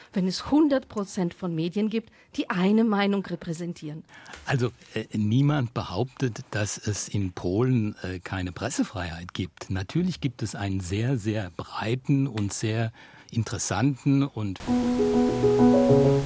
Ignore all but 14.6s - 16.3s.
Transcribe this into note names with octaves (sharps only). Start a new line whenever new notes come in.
B3
B3
G#4
B3
B2
G#4
B3
C#5
C#3
C#3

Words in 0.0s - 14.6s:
wenn es 100 Prozent von Medien gibt, die eine Meinung repräsentieren. Also äh, niemand behauptet, dass es in Polen äh, keine Pressefreiheit gibt. Natürlich gibt es einen sehr, sehr breiten und sehr interessanten und